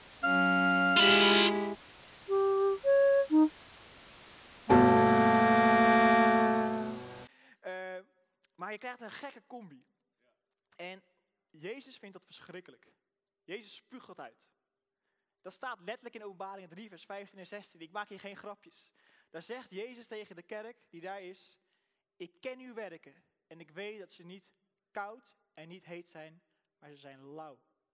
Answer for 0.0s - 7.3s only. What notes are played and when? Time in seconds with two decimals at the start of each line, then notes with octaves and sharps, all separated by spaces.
0.24 F#3 C#4 F5
0.97 G#3 E4 F4 G4 B5
2.28 G4
2.85 C#5
3.30 D#4
4.70 G1 B2 A3 A#3 A5